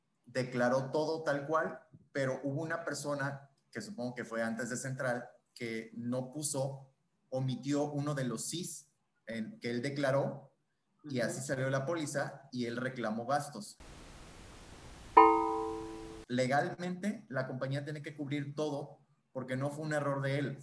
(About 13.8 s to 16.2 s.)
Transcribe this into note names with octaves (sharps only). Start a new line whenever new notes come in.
E4 A4 G5 B5 C6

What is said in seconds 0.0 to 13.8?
declaró todo tal cual, pero hubo una persona, que supongo que fue antes de Central, que no puso omitió uno de los SIS en, que él declaró y así salió la póliza y él reclamó gastos.